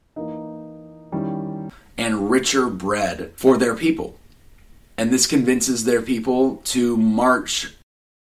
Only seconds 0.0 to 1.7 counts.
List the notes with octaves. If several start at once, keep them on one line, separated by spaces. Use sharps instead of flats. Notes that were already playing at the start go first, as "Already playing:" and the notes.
E3 A#3 D#4
D#3 G3 C#4 E4